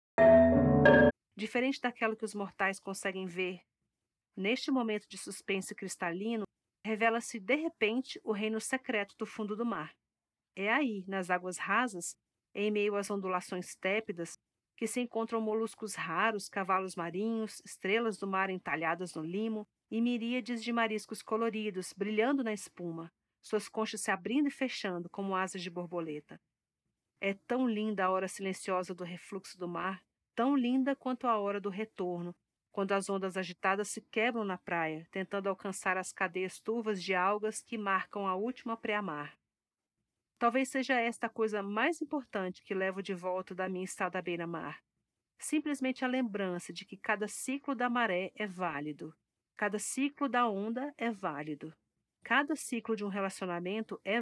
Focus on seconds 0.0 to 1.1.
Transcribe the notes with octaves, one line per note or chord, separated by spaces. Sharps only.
E2 E5
D3 A3 C#4
E2 D5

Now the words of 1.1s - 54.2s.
diferente daquela que os mortais conseguem ver. Neste momento de suspense cristalino, revela-se de repente o reino secreto do fundo do mar. É aí, nas águas rasas, em meio às ondulações tépidas, que se encontram moluscos raros, cavalos marinhos, estrelas do mar entalhadas no limo e miríades de mariscos coloridos brilhando na espuma, suas conchas se abrindo e fechando como asas de borboleta. É tão linda a hora silenciosa do refluxo do mar, tão linda quanto a hora do retorno, quando as ondas agitadas se quebram na praia, tentando alcançar as cadeias turvas de algas que marcam a última pré-mar. Talvez seja esta a coisa mais importante que levo de volta da minha estada à beira-mar. Simplesmente a lembrança de que cada ciclo da maré é válido, cada ciclo da onda é válido. Cada ciclo de um relacionamento é